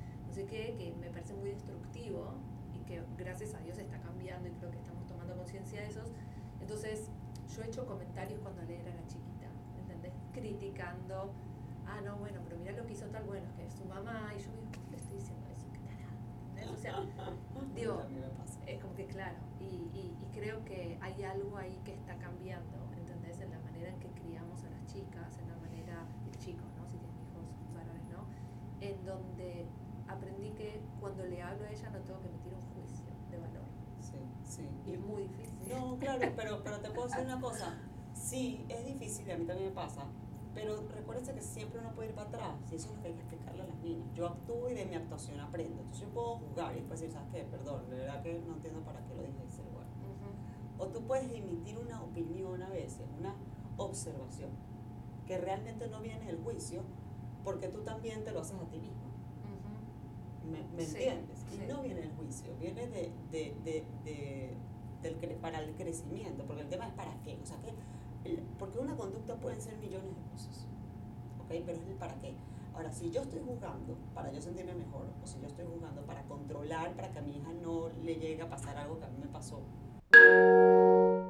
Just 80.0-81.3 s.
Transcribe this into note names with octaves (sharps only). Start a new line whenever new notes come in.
F#3 A#4 G#6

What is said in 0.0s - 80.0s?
sé qué, que me parece muy destructivo y que gracias a Dios está cambiando y creo que estamos tomando conciencia de esos. Entonces, yo he hecho comentarios cuando Alegra era chiquita, ¿entendés? Criticando, ah, no, bueno, pero mira lo que hizo tal, bueno, que es su mamá, y yo digo, ¿por qué le estoy diciendo eso? ¿Qué tarada? O sea, digo, es como que claro, y, y, y creo que hay algo ahí que está cambiando, ¿entendés? En la manera en que criamos a las chicas, en la manera, y chicos, ¿no? Si tienen hijos varones, ¿no? En donde aprendí que cuando le hablo a ella no tengo que emitir un juicio de valor. Sí, sí. Y es muy difícil. No, claro, pero, pero te puedo decir una cosa. Sí, es difícil, y a mí también me pasa, Pero recuérdense que siempre uno puede ir para atrás, y eso es lo que hay que explicarle a las niñas. Yo actúo y de mi actuación aprendo. Entonces yo puedo jugar y después decir, ¿sabes qué? Perdón, de verdad que no entiendo para qué lo dije ese igual. O tú puedes emitir una opinión a veces, una observación, que realmente no viene del juicio, porque tú también te lo haces a ti mismo. ¿Me, entiendes? Y no viene del juicio, viene de, de, de, de del, para el crecimiento, porque el tema es para qué. O sea, que porque una conducta pueden ser millones de cosas, ¿ok? Pero es el para qué. Ahora, si yo estoy juzgando para yo sentirme mejor, o si yo estoy juzgando para controlar, para que a mi hija no le llegue a pasar algo que a mí me pasó,